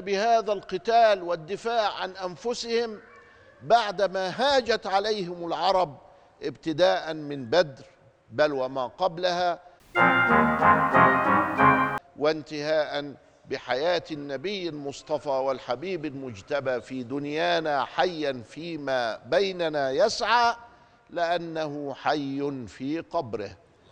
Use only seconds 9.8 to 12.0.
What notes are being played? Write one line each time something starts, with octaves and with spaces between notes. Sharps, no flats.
A#2 F3 C4 F5
D#2 D#3 G#3
F2 D#3 G#3 C4
F2 C3 F3 G#3 C#4 D#5
G#2 G3 C#4
F2 C#3 G#3 C4 G5